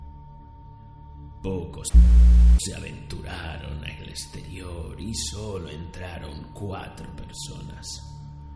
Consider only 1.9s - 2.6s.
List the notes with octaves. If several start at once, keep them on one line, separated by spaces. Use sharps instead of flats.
A#1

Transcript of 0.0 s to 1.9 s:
Pocos